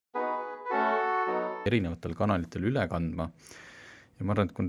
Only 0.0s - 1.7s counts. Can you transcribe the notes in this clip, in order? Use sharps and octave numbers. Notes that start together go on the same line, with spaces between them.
B3 D#4 F#4 G#4 B4
B4
A3 C#4 F#4 A4
F#3 B3 D#4 F#4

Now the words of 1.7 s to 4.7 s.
erinevatel kanalitel üle kandma ja ma arvan, et kuna